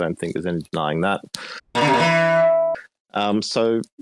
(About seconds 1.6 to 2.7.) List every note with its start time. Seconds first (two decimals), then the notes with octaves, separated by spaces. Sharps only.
1.75 A#2
1.81 D3
1.87 C3
1.93 A#2
2.00 E3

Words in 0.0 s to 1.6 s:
I don't think there's any denying that.